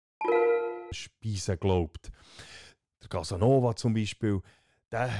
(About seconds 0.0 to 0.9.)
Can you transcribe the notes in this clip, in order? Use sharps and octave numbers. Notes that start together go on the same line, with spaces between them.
F4 A#4 B4 F5 A5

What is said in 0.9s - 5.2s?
Speisen geglaubt. Der Casanova zum Beispiel der